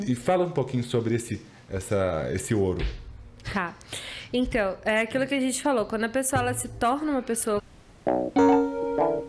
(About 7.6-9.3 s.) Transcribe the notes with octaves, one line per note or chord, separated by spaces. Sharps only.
B1
C#4 A#4 F#5
F#5 A5
D3 E3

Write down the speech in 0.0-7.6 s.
E fala um pouquinho sobre esse, essa, esse ouro. Tá. Então, é aquilo que a gente falou, quando a pessoa ela se torna uma pessoa